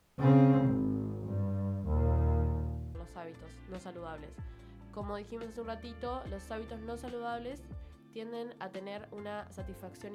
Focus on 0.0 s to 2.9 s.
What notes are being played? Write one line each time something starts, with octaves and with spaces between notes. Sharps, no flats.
C#3 C4
G#1
G2
D#2 A#2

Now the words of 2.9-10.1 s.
los hábitos no saludables. Como dijimos hace un ratito, los hábitos no saludables tienden a tener una satisfacción